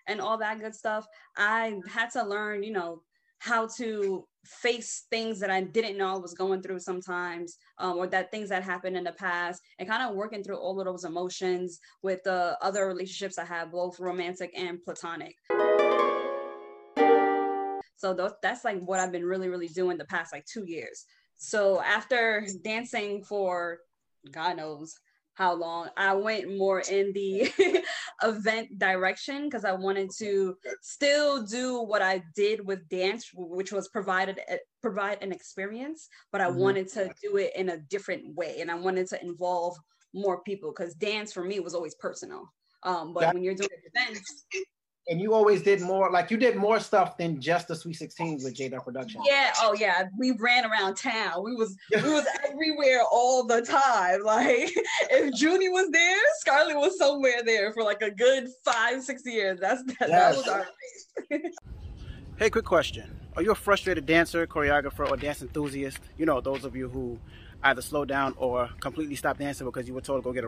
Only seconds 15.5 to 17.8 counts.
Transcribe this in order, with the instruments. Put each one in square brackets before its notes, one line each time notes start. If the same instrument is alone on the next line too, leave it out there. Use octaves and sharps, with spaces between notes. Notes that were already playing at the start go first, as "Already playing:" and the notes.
Already playing: [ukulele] F4 G#4 B4
D#5
D5
C5
C#5
D4 G4 A#4 D5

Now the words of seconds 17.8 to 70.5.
So th- that's like what I've been really, really doing the past like two years. So after dancing for God knows how long. I went more in the event direction because I wanted to still do what I did with dance, which was provided provide an experience, but I mm-hmm. wanted to do it in a different way, and I wanted to involve more people because dance for me was always personal. Um, but that, when you're doing events, and you always did more like you did more stuff than just the Sweet 16 with J-Dove Production. Yeah, oh yeah. We ran around town. We was we was everywhere all the time. Like if Junie was there, Scarlet was somewhere there for like a good five, six years. That's that, yes. that was our Hey, quick question. Are you a frustrated dancer, choreographer, or dance enthusiast? You know, those of you who either slow down or completely stop dancing because you were told to go get a